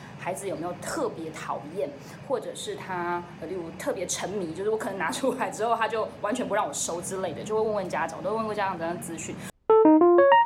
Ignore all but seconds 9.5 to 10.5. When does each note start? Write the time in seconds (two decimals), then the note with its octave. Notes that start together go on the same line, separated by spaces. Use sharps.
9.70 A4
9.85 D#4
10.01 F4
10.18 C#5
10.32 A#5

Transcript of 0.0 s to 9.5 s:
孩子有没有特别讨厌，或者是他，例如特别沉迷，就是我可能拿出来之后，他就完全不让我收之类的，就会问问家长，我都问过家长这样资讯。